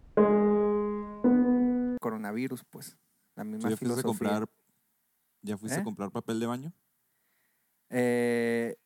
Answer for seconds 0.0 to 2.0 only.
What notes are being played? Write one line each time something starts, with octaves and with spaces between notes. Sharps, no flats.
G#3
B3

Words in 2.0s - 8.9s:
coronavirus, pues. La ¿Tú misma ya fuiste a filosofía. comprar, ya fuiste ¿Eh? a comprar papel de baño? Eh,